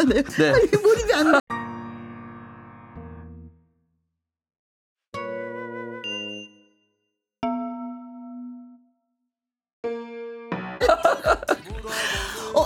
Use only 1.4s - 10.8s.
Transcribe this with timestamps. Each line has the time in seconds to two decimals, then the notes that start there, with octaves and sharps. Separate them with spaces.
1.50 G1 A#2 A#3 A#5 C#6 D6 A#6
2.96 E2 A#3
5.14 A#2 B4 C#5
6.04 G#2 F7
7.43 B3
9.84 A#3
10.52 B1